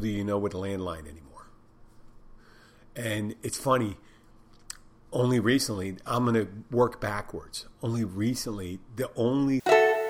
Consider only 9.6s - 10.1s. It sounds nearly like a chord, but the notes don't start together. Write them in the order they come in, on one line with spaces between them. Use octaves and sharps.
F#4 E5 A4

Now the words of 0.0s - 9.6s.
do you know with a landline anymore? And it's funny, only recently, I'm going to work backwards. Only recently, the only